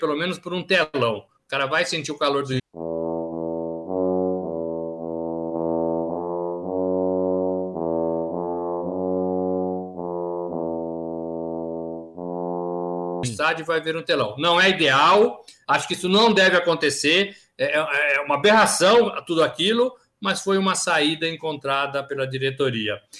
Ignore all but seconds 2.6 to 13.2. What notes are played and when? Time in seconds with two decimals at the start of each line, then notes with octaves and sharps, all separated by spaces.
2.75 E2
3.30 E2
3.85 F#2
4.42 E2
4.97 E2
5.52 E2
6.07 F2
6.63 F#2
7.73 E2
8.30 F2
8.84 F#2
9.95 F2
10.50 E2
12.17 F2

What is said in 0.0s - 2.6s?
pelo menos por um telão cara vai sentir o calor do Sim.